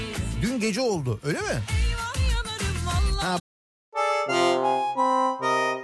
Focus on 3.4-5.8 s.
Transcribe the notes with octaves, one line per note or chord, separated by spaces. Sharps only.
G#4 A4 D5
C3 F3 F5
G#5
C4 B5
C3 A#4 D#5